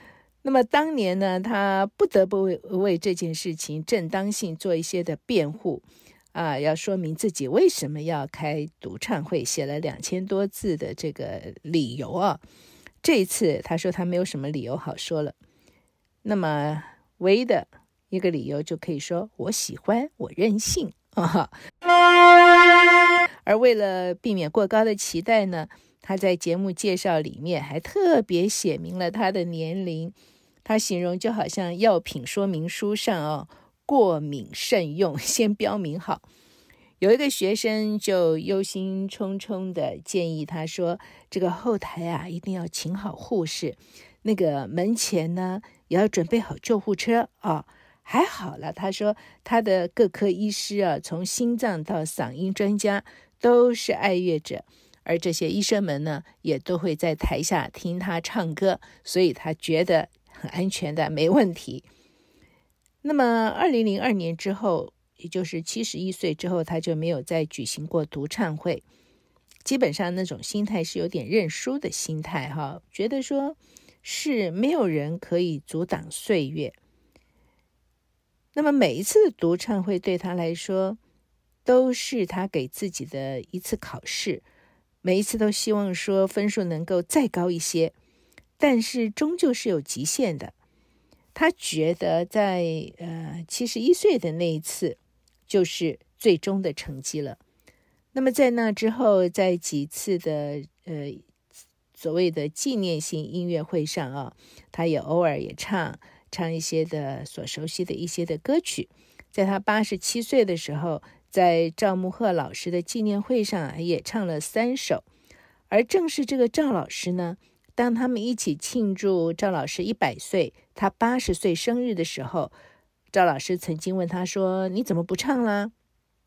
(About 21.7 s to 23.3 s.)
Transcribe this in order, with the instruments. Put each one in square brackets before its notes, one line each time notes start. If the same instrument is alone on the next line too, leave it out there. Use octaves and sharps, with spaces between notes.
[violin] F4 [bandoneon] F5 C6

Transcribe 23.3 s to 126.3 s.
而为了避免过高的期待呢，他在节目介绍里面还特别写明了他的年龄，他形容就好像药品说明书上哦，过敏慎用，先标明好。有一个学生就忧心忡忡地建议他说：“这个后台啊，一定要请好护士，那个门前呢，也要准备好救护车啊、”还好了，他说他的各科医师啊，从心脏到嗓音专家都是爱乐者，而这些医生们呢，也都会在台下听他唱歌，所以他觉得很安全的， 没问题。那么，二零零二年之后。也就是七十一岁之后，他就没有再举行过独唱会。基本上那种心态是有点认输的心态，哈，觉得说是没有人可以阻挡岁月。那么每一次独唱会对他来说，都是他给自己的一次考试，每一次都希望说分数能够再高一些，但是终究是有极限的。他觉得在呃七十一岁的那一次。就是最终的成绩了。那么在那之后，在几次的呃所谓的纪念性音乐会上啊，他也偶尔也唱唱一些的所熟悉的一些的歌曲。在他八十七岁的时候，在赵慕赫老师的纪念会上也唱了三首。而正是这个赵老师呢，当他们一起庆祝赵老师一百岁，他八十岁生日的时候。赵老师曾经问他说：“你怎么不唱了？”